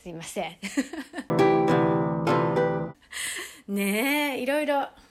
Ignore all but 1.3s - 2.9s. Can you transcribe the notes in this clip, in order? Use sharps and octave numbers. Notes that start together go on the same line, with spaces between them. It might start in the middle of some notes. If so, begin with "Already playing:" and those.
Already playing: D2 C3 E3
E4 G4
D2 C3 E3
D2 C3 E3 F4 A4
G4 B4